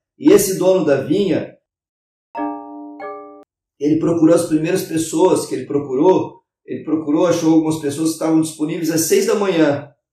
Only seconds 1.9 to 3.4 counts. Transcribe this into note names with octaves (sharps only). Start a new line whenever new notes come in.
D4 G#4 D5 F5 A#5
G#4 D5 G5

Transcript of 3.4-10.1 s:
ele procurou as primeiras pessoas que ele procurou, ele procurou, achou algumas pessoas que estavam disponíveis às seis da manhã.